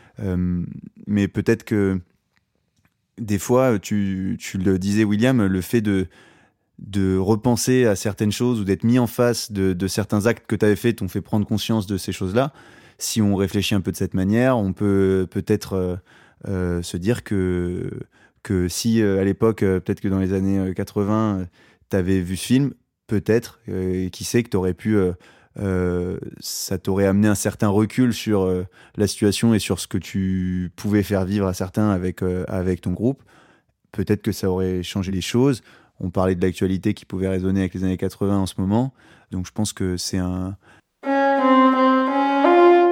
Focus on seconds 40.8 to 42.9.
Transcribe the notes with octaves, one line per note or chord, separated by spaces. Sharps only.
C#4
C4
C4
C#4
F4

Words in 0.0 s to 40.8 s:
euh, mais peut-être que des fois, tu tu le disais, William, le fait de de repenser à certaines choses ou d'être mis en face de, certains actes que tu avais faits, t'ont fait prendre conscience de ces choses-là. Si on réfléchit un peu de cette manière, on peut peut-être euh, euh, se dire que que si euh, à l'époque, euh, peut-être que dans les années euh, 80, tu avais vu ce film, peut-être, euh, qui sait que tu aurais pu euh, euh, ça t'aurait amené un certain recul sur euh, la situation et sur ce que tu pouvais faire vivre à certains avec, euh, avec ton groupe. Peut-être que ça aurait changé les choses. On parlait de l'actualité qui pouvait résonner avec les années 80 en ce moment. Donc je pense que c'est un.